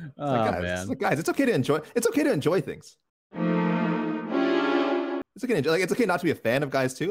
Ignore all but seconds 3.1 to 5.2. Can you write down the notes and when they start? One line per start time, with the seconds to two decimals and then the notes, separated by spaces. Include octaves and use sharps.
3.35 F3 A3 A#3 D#4
4.29 C#4 D4 E4 F4 G4 G#4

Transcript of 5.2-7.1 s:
It's okay. To like it's okay not to be a fan of guys too.